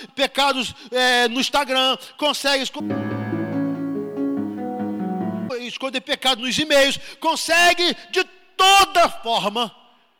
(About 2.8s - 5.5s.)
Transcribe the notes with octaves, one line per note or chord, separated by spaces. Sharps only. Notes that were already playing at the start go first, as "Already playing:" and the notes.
Already playing: G#2
A1
A1
E3
C#4
C#4
G#3
C#4
G#2
B3
G#2
F#3
A2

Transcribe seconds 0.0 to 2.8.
pecados é, no Instagram, consegue